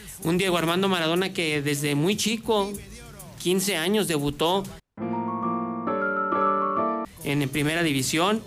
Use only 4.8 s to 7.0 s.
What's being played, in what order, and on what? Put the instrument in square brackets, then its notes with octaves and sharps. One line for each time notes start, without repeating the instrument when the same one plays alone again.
[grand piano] A2 F3 A#3
[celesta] A#5
C#6
[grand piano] A2 F3 A#3 [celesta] D6
[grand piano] G3 D4 A4 C#5 [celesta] E6
[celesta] F6
E6
[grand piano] G3 D4 A4 C#5 [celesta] D6
[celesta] E6
D6
C#6
[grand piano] A#3 E4 A4 D5 [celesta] D6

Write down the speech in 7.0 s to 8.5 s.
en primera división.